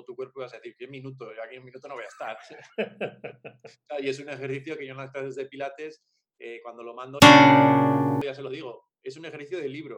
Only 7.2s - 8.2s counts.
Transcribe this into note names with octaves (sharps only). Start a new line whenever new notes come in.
A#2 C#3 D4 F#4 F5